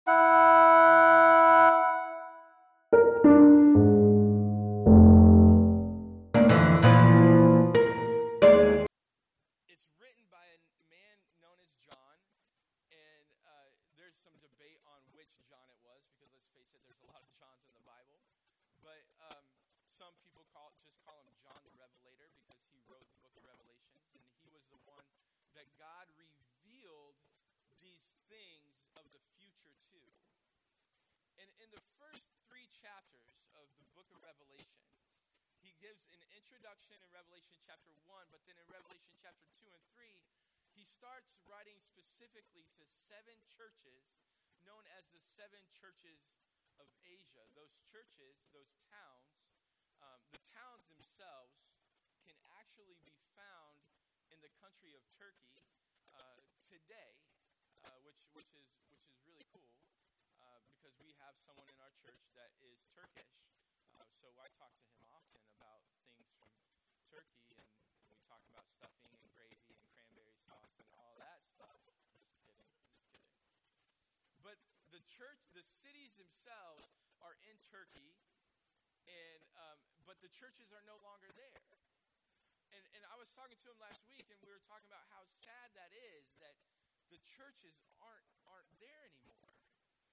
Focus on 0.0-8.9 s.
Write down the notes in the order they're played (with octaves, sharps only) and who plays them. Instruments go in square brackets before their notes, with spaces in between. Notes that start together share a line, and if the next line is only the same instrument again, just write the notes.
[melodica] E4 F#5
[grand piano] A#4
D4
G#2
F1
[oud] D#2 A#3 D4
F2 D3 E3
A#2 E3 F3
A#4
D#2 G#3 D5